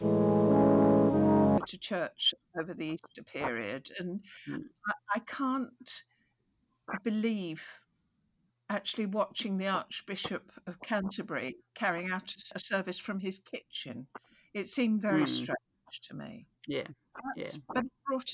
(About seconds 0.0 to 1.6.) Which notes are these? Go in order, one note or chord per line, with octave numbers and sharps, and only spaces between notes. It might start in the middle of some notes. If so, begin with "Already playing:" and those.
Already playing: A2 E3 G#3
C#4
F#2 C#3 G#3 D#4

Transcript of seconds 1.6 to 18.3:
to church over the Easter period, and Mm. I, I can't believe actually watching the Archbishop of Canterbury carrying out a service from his kitchen. It seemed very Mm. strange to me. Yeah, yeah. But it brought